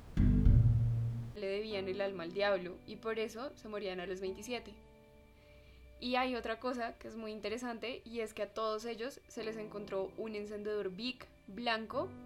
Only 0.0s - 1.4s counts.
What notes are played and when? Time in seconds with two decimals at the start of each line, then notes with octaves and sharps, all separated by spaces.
0.17 G1
0.45 A#2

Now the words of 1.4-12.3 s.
le debían el alma al diablo y por eso se morían a los 27. Y hay otra cosa que es muy interesante y es que a todos ellos se les encontró un encendedor Bic blanco